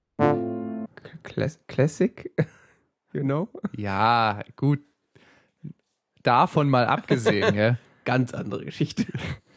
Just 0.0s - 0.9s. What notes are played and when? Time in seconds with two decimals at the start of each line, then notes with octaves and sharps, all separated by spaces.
0.19 A2 D3 A3 C4 F4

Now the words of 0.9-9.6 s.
Class Classic? you know? Ja, gut. Davon mal abgesehen, ja. Ganz andere Geschichte.